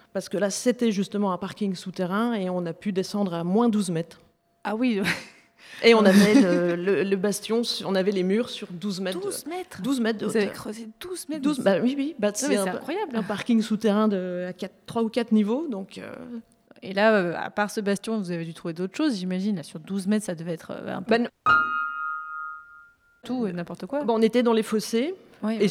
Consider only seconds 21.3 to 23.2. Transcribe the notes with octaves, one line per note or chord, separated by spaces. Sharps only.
D#6 F6